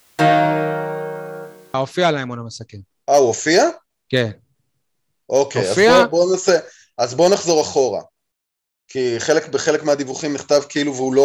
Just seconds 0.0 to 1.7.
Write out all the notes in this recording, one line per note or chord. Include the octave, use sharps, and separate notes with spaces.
D#3 F#3 A#3 D#4